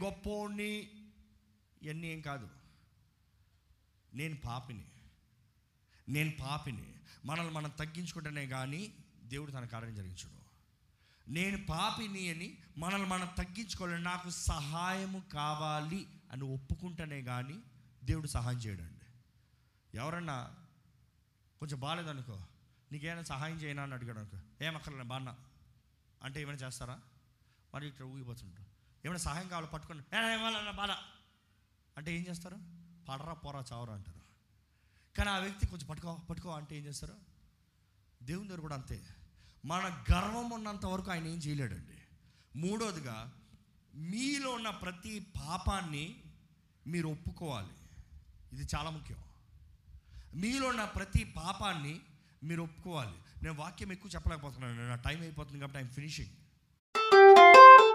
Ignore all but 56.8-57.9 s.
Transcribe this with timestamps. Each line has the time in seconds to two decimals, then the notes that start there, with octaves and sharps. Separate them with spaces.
56.95 A4
57.12 G4
57.36 F4
57.54 C5
57.78 A4